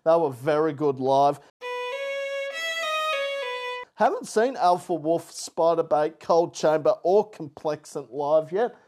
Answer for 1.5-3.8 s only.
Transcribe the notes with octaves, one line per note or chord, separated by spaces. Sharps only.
B4
C#5
E5
D#5
C#5
B4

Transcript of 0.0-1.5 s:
They were very good live.